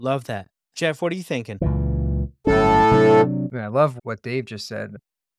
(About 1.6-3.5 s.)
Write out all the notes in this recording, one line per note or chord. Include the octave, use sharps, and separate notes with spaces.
C#2 A#2 E3
G1 A2 F#3 C#4 A4
C3 F#3 D4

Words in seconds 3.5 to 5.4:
I, mean, I love what Dave just said.